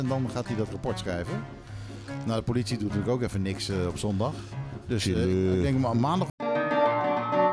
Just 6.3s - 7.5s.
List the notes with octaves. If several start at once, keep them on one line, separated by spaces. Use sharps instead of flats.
A#3 D4
D#3
A#3 D4
A#2
F#3 D4
A#2
F#3 D4